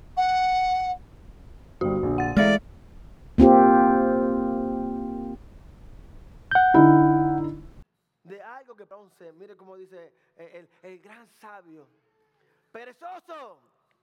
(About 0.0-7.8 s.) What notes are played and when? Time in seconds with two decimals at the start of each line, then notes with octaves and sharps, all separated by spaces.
0.17 F#5
1.81 G1 G3 F#4
2.03 A#1 D3
2.18 F#5 A6
2.37 E3 G#3 A3 D5 E5 F5 F6
3.38 A#3 C4 F4 G4
6.51 F#5 G6
6.74 D3 D#4 E4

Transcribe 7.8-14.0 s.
de algo que entonces, mire cómo dice el, el gran sabio, perezoso,